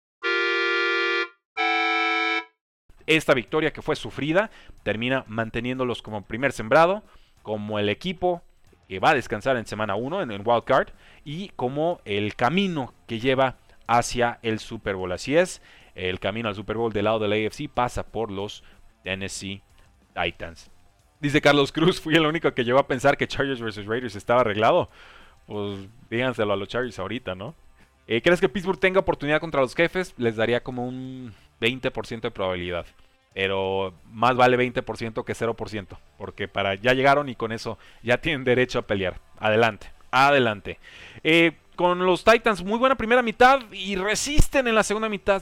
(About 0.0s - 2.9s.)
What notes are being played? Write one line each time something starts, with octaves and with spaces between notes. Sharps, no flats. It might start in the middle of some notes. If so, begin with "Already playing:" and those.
F4 G4 A#4
E4 A4 F#5 G5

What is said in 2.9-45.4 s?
Esta victoria que fue sufrida termina manteniéndolos como primer sembrado, como el equipo que va a descansar en semana 1 en el Wild Card y como el camino que lleva hacia el Super Bowl. Así es, el camino al Super Bowl del lado del AFC pasa por los Tennessee Titans. Dice Carlos Cruz, fui el único que llegó a pensar que Chargers vs Raiders estaba arreglado. Pues díganselo a los Chargers ahorita, ¿no? Eh, ¿Crees que Pittsburgh tenga oportunidad contra los jefes? Les daría como un 20% de probabilidad. Pero más vale 20% que 0%, porque para ya llegaron y con eso ya tienen derecho a pelear. Adelante, adelante. Eh, con los Titans, muy buena primera mitad y resisten en la segunda mitad.